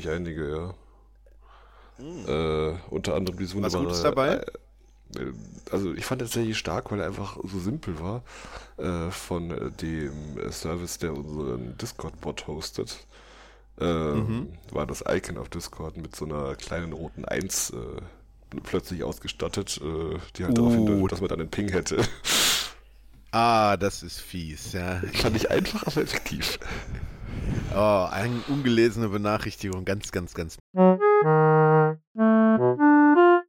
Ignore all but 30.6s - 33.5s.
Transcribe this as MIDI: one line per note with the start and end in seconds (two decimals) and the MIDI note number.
30.76 30.91 54
30.98 31.21 68
31.24 31.88 51
32.18 32.54 57
32.58 32.71 47
32.79 33.13 62
33.16 33.36 65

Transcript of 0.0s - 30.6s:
ich einige, ja. Äh, unter anderem dieses wunderbare... Was Gutes dabei? Äh, also ich fand das sehr stark, weil er einfach so simpel war, äh, von dem Service, der unseren Discord-Bot hostet. Ähm, mhm. War das Icon auf Discord mit so einer kleinen roten 1 äh, plötzlich ausgestattet, äh, die halt uh. darauf hindeutet, dass man dann einen Ping hätte. Ah, das ist fies, ja. Fand ich einfach, aber effektiv. Oh, eine ungelesene Benachrichtigung, ganz, ganz, ganz